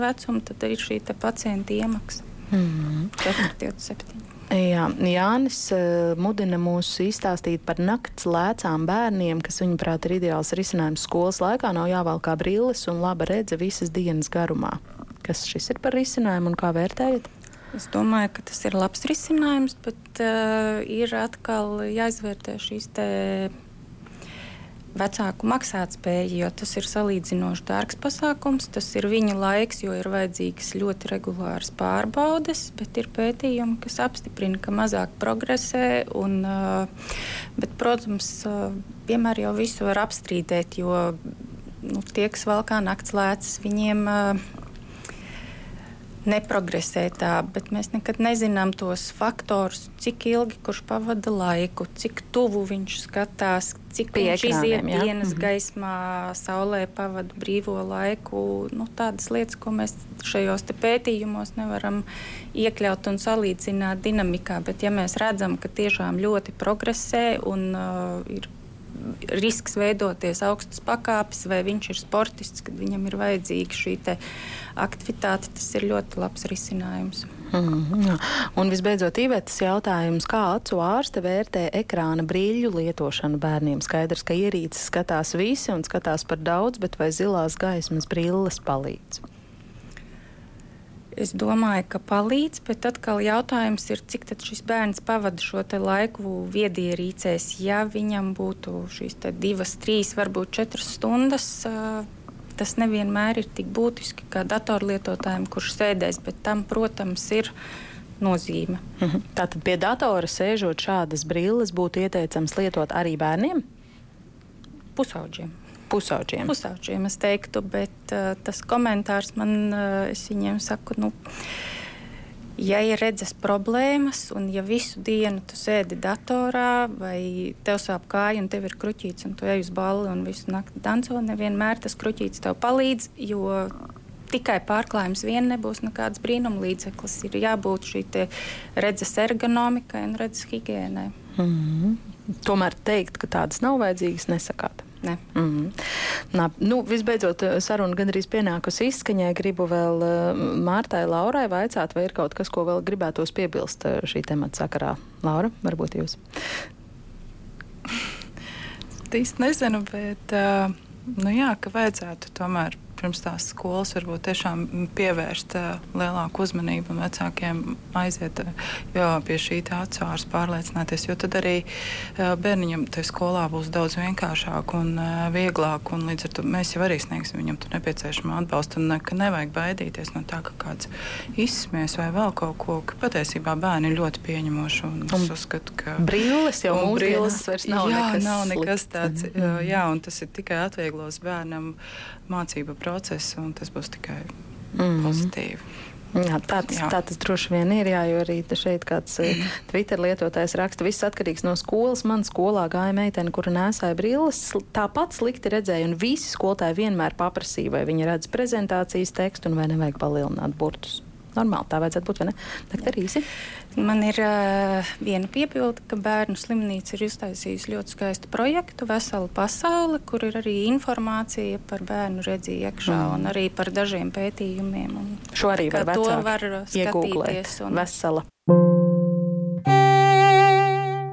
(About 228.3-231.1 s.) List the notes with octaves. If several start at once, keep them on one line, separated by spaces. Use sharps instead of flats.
D#3 F3 C5
C#3 G4